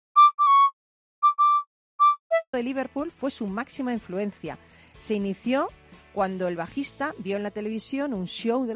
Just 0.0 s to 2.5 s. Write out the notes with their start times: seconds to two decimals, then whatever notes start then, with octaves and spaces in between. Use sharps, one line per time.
0.16 D6
0.39 D6
0.47 C#6
1.23 D6
1.39 D6
2.00 D6
2.31 E5